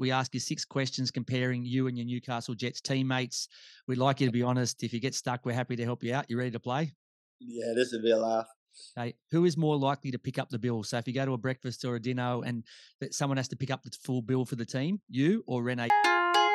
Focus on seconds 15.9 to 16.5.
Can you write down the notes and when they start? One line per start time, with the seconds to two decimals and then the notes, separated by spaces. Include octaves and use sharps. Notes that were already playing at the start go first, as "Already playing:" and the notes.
Already playing: G#4 A#5
16.04 F4
16.34 G#4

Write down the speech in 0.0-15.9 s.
We ask you six questions comparing you and your Newcastle Jets teammates. We'd like you to be honest. If you get stuck, we're happy to help you out. You ready to play? Yeah, this will be a laugh. Okay. Who is more likely to pick up the bill? So if you go to a breakfast or a dinner and that someone has to pick up the full bill for the team, you or Reno